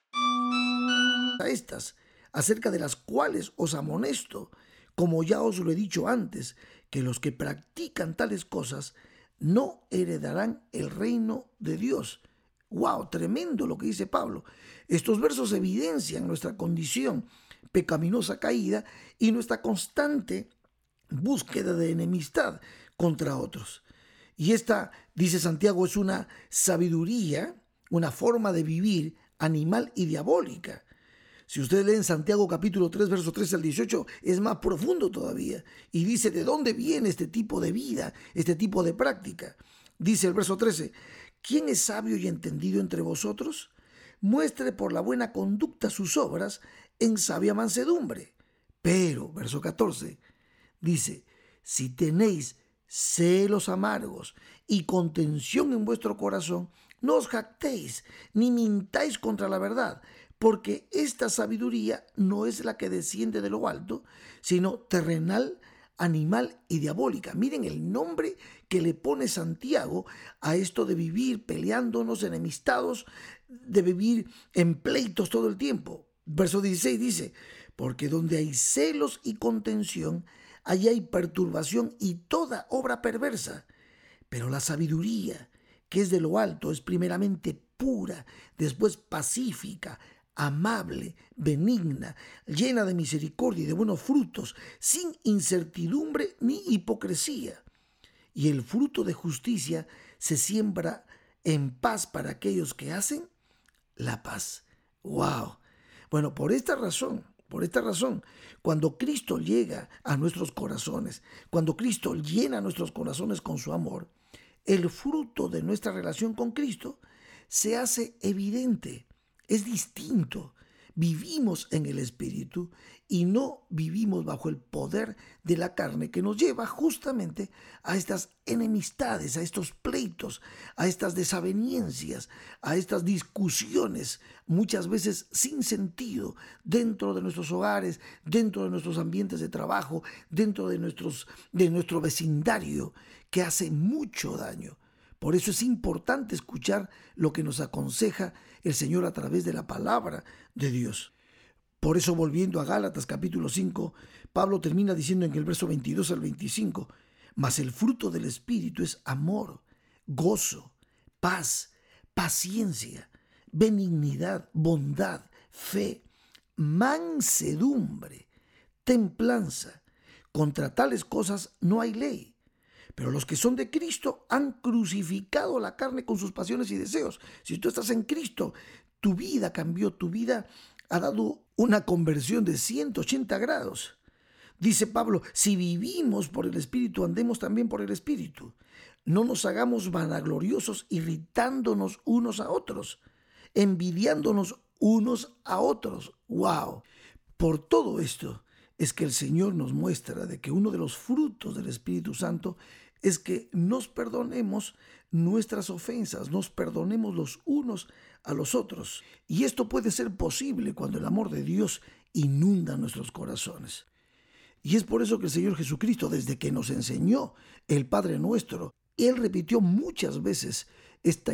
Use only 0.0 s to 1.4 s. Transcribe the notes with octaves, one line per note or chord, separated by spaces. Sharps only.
B3 D6
E6
F#6